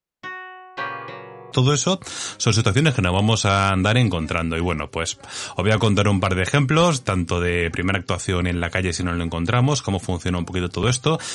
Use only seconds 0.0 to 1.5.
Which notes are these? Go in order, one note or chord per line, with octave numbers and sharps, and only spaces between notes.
F#4
A#2 C#3 A#3 C#4 G4 B4
F#3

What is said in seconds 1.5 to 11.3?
Todo eso son situaciones que nos vamos a andar encontrando. Y bueno, pues os voy a contar un par de ejemplos, tanto de primera actuación en la calle si no lo encontramos, cómo funciona un poquito todo esto,